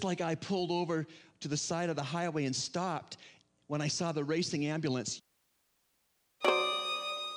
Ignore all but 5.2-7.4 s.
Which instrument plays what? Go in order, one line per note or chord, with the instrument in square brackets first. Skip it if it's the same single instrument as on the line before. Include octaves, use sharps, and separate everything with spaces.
[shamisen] F#3 C5 [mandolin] D5 [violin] D#6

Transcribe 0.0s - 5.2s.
like I pulled over to the side of the highway and stopped when I saw the racing ambulance,